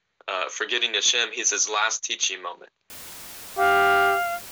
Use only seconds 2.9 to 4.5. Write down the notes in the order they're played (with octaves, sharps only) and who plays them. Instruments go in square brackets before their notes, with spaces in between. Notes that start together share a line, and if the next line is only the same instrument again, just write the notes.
[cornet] G4 [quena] F5